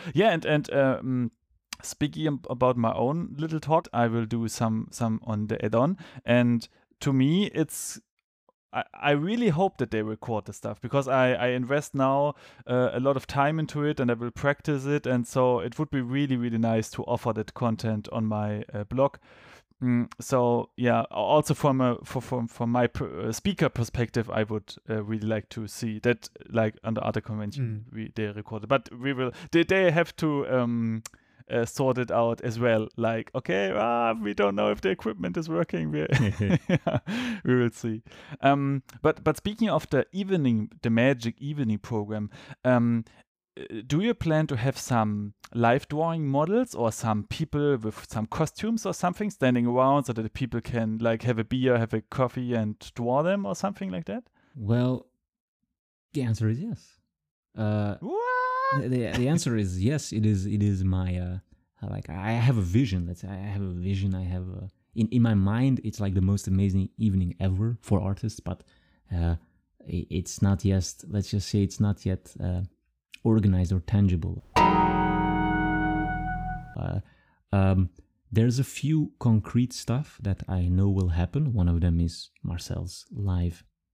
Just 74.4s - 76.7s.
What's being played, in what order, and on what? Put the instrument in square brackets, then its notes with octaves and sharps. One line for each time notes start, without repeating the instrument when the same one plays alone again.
[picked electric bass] E1 F#3 [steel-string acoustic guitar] D#3 G#3 A3 [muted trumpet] F#5 [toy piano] A#5 B5